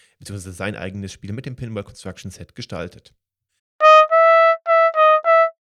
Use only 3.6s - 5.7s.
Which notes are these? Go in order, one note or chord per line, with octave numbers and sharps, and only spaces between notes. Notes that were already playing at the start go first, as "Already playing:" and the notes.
D#5
E5
E5
D#5
E5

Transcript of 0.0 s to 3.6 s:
beziehungsweise sein eigenes Spiel mit dem Pinball Construction Set gestaltet.